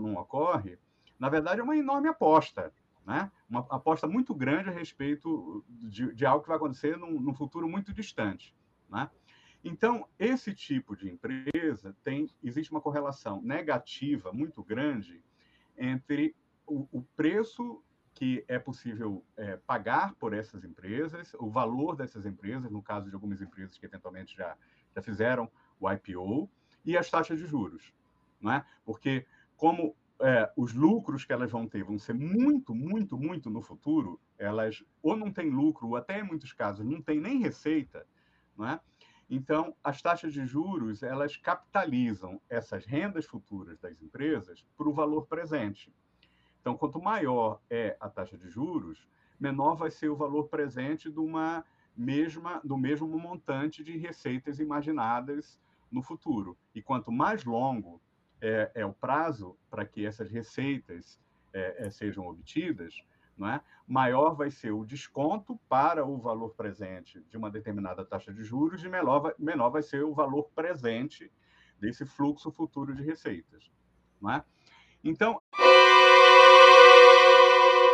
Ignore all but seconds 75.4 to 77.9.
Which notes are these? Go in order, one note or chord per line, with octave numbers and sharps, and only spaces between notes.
F#4 B4 C5 B5 D6